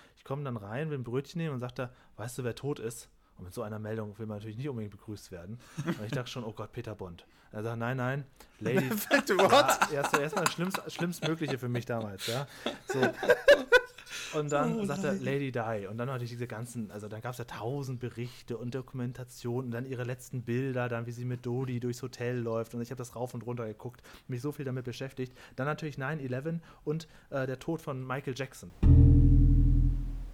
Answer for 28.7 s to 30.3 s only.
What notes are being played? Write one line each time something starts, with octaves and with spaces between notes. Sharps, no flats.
E1 C#3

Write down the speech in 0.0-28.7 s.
Ich komme dann rein, will ein Brötchen nehmen und sagte, weißt du, wer tot ist? Und mit so einer Meldung will man natürlich nicht unbedingt begrüßt werden. Und ich dachte schon, oh Gott, Peter Bond. Er sagt, nein, nein, Lady. ja, erst, erstmal das Schlimmst, Schlimmstmögliche für mich damals, ja. So. Und dann oh, sagt er Lady Di. Und dann hatte ich diese ganzen, also dann gab es ja tausend Berichte und Dokumentationen und dann ihre letzten Bilder, dann wie sie mit Dodi durchs Hotel läuft. Und ich habe das rauf und runter geguckt, mich so viel damit beschäftigt. Dann natürlich 9-11 und äh, der Tod von Michael Jackson.